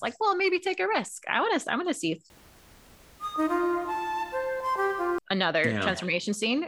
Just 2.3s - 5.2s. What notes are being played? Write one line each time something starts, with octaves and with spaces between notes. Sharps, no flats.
D#6
D#4
F4
A5
C5
C6
G4
F4